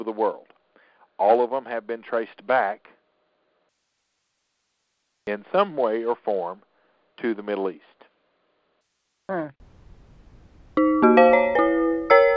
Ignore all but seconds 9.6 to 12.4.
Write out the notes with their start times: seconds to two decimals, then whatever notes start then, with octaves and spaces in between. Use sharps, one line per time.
10.77 D#4
11.02 A#3 F#4
11.17 C5 F5
11.33 C#5
11.55 E4 B4
12.10 A#4 C#5 E6